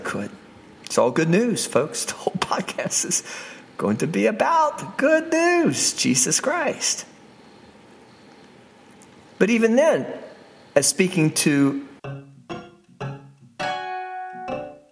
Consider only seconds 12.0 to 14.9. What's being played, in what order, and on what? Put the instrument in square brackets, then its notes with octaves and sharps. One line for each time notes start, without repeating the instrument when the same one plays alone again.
[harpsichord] C#3
E3 F4 C#6
C#3 A4 G#5
[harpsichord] D4 E5 A#5 [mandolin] F#4 G#5
[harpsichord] D3 C4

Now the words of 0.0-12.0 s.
could. It's all good news, folks. The whole podcast is going to be about good news Jesus Christ. But even then, as speaking to